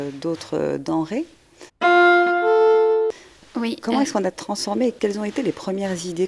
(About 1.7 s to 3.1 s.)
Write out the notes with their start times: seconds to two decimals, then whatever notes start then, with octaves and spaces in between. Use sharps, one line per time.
1.81 F4
2.42 A4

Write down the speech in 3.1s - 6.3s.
Oui. Comment euh, est-ce qu'on a transformé et quelles ont été les premières idées?